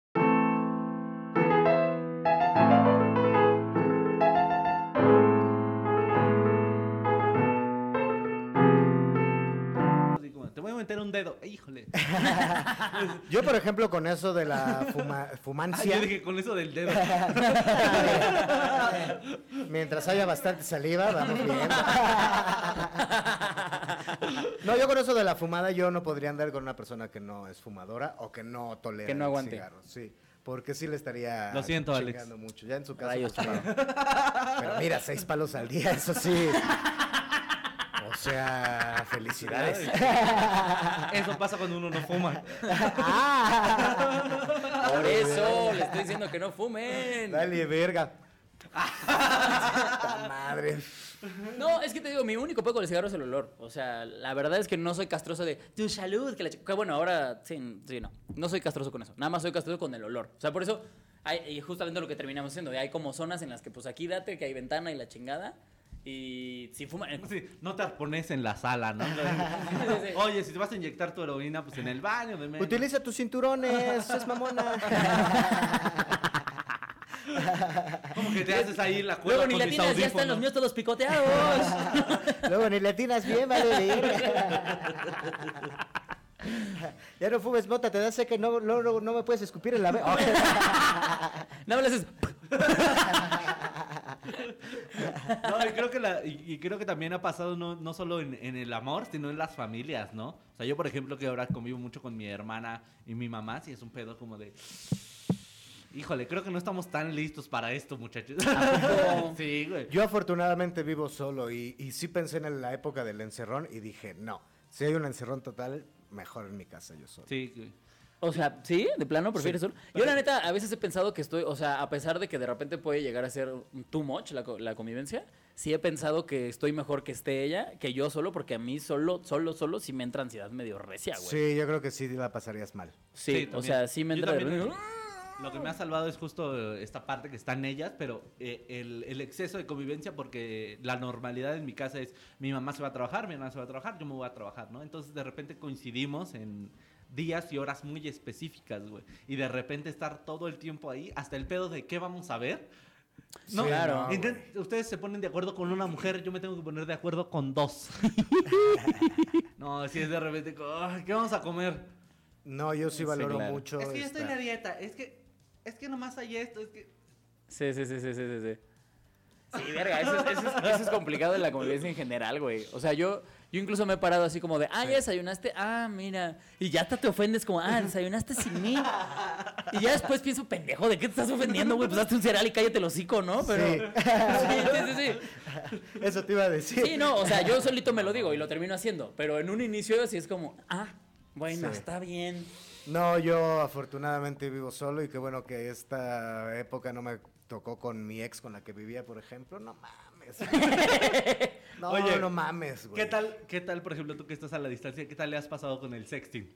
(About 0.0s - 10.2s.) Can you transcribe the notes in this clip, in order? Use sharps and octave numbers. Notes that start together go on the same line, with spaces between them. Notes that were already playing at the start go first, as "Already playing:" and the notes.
E3 A3 C4 A4
E3 B3 A4
G#4
C5 E5
E5 G#5
F5 A5
A2 E3 A3 C4 E5 G#5
D5 F5
B4 D5
A4
B4
A4
G#4 B4
E3 G#3 C4 A4
A4
A4
E5 G#5
F5 A5
F5 A5
F5 A5
A2 G#3 C4 B4 D5
G#4 B4
A4
G#4
A4
G#4
A2 G#3 B3
A4
G#4 B4
G#4
B2 B3 A4
A4 C5
A4
A4
C3 F3 B3 G#4
A4
D3 F3 B3